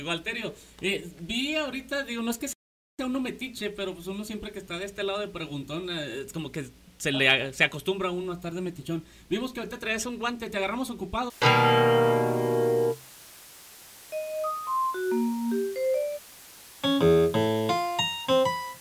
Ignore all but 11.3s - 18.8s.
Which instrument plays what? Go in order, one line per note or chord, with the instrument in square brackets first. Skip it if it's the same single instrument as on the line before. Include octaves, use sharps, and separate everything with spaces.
[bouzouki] B2 D#3 G3 A#3
[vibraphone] D#5
D#6
C6
F#4
A#3
G4
C5
D5
[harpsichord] C#4
E2
A2
F4
A#5
C4
B5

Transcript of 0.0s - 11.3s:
Walterio, eh, vi ahorita, digo, no es que sea uno metiche, pero pues uno siempre que está de este lado de preguntón, eh, es como que se le se acostumbra uno a estar de metichón. Vimos que ahorita traes un guante, te agarramos ocupado,